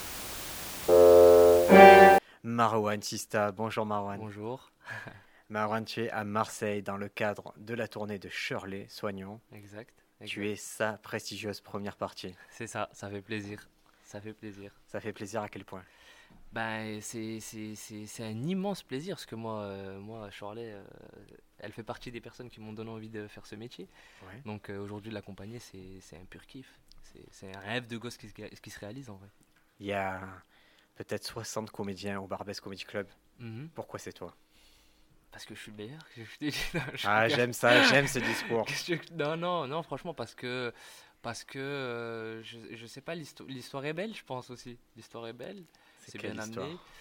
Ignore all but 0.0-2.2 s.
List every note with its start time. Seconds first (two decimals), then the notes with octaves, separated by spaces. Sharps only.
0.88 F2
1.69 F#2 G3 G4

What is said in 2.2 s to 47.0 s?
Marwan Sista. Bonjour Marwan. Bonjour. Es à Marseille dans le cadre de la tournée de Shirley Soignons. Exact. Tu es sa prestigieuse première partie. C'est ça, ça fait plaisir. Ça fait plaisir. Ça fait plaisir à quel point? Ben, c'est, c'est, c'est, c'est un immense plaisir parce que moi, euh, moi Shirley, euh, elle fait partie des personnes qui m'ont donné envie de faire ce métier. Ouais. Donc euh, aujourd'hui, de l'accompagner, c'est, un pur kiff. C'est, c'est un rêve de gosse qui, se- qui se réalise en vrai. Il y a peut-être 60 comédiens au Barbès Comedy Club. Mhm. Pourquoi c'est toi? Parce que je suis le meilleur. je je Ah, j'aime ça, j'aime ce discours. Non, non, non, franchement, parce que, parce que euh, je, sais pas, l'histo- l'histoire est belle, je pense aussi. L'histoire est belle, C'est bien amené.